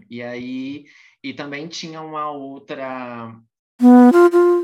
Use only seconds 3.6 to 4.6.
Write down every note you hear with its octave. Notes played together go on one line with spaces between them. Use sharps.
B3
F4
F4